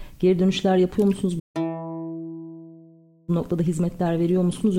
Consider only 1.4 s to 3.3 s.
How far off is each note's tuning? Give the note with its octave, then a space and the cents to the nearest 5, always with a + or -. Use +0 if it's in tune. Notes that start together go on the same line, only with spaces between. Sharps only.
E3 -10